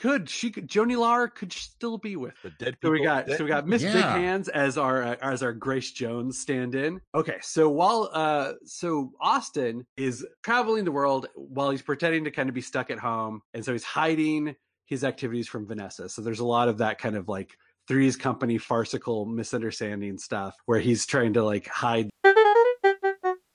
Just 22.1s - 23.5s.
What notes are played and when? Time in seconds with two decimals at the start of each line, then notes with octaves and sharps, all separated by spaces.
22.24 G4
22.36 A4
22.44 G#4
22.55 A#4
22.64 B4
22.84 G4
23.03 G4
23.24 F#4